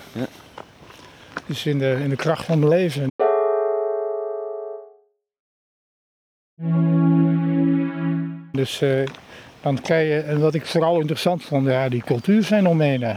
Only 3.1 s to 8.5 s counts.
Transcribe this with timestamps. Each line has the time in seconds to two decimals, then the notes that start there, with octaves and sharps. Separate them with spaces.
3.20 G#4 A4 C#5 E5 F#5
6.58 E3 C#4